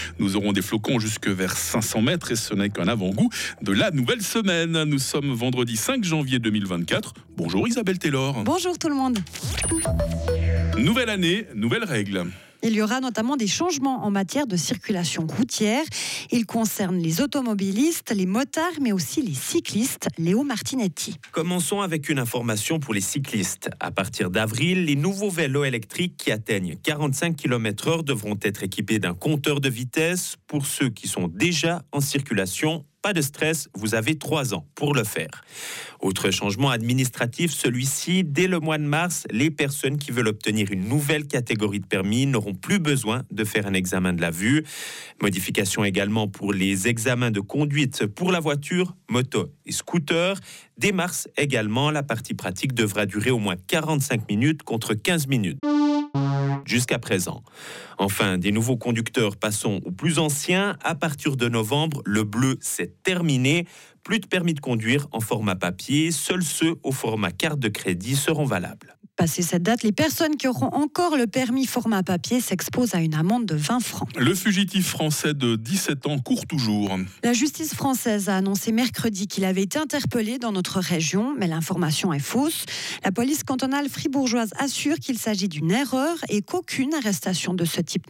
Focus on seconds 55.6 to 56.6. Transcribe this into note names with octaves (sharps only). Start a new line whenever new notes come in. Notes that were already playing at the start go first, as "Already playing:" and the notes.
D4
C#3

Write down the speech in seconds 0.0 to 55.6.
Nous aurons des flocons jusque vers 500 mètres et ce n'est qu'un avant-goût de la nouvelle semaine. Nous sommes vendredi 5 janvier 2024. Bonjour Isabelle Taylor. Bonjour tout le monde. Nouvelle année, nouvelles règles. Il y aura notamment des changements en matière de circulation routière. Ils concernent les automobilistes, les motards, mais aussi les cyclistes. Léo Martinetti. Commençons avec une information pour les cyclistes. À partir d'avril, les nouveaux vélos électriques qui atteignent 45 km/h devront être équipés d'un compteur de vitesse pour ceux qui sont déjà en circulation pas de stress, vous avez trois ans pour le faire. Autre changement administratif, celui-ci, dès le mois de mars, les personnes qui veulent obtenir une nouvelle catégorie de permis n'auront plus besoin de faire un examen de la vue. Modification également pour les examens de conduite pour la voiture, moto et scooter. Dès mars également, la partie pratique devra durer au moins 45 minutes contre 15 minutes